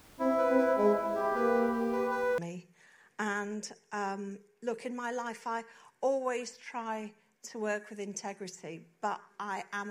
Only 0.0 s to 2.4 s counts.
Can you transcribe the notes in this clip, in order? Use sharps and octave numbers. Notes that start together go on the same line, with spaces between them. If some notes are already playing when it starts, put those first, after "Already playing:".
C4 E4
B4
C4
E4
G#3 E4
E4
G4
A#3 B4
G4
G4
B4
B4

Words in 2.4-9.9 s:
me. And um, look, in my life, I always try to work with integrity, but I am